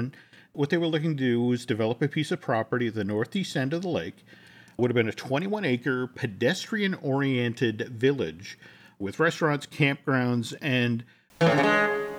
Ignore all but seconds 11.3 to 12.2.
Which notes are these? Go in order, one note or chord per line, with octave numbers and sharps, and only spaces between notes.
E3
A2
D3
C#3
G#3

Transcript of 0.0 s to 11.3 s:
And what they were looking to do was develop a piece of property at the northeast end of the lake. It would have been a 21 acre pedestrian oriented village with restaurants, campgrounds, and